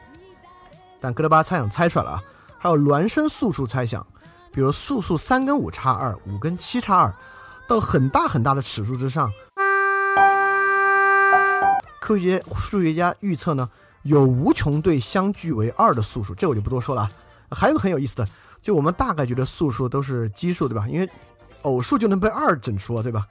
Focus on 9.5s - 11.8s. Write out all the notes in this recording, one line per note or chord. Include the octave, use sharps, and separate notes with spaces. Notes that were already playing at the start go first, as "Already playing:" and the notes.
G4
G5
F#5
G5